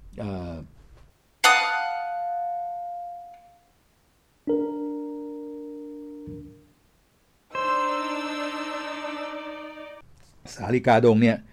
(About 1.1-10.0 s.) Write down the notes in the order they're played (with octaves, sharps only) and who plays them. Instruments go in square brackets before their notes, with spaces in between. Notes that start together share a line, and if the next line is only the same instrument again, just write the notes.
[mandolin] F5 F#5 A5 D#6
[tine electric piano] D4 A#4
[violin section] D4 E6 [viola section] D#4 D5 [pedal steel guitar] C5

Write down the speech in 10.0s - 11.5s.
สาลิกาดงเนี่ย